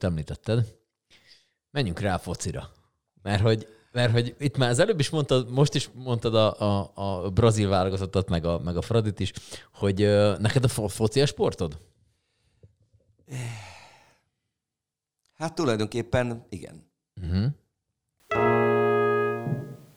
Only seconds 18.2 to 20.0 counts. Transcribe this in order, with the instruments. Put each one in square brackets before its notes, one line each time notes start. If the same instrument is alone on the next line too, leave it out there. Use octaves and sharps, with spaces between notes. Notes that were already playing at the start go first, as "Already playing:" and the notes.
[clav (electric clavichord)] A#2 E5 [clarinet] G#4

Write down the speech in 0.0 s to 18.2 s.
említetted, menjünk rá a focira. Mert hogy, mert hogy itt már az előbb is mondtad, most is mondtad a, a, a brazil válogatottat, meg a, meg a Fradit is, hogy neked a foci a sportod? Hát tulajdonképpen igen. Uh-huh.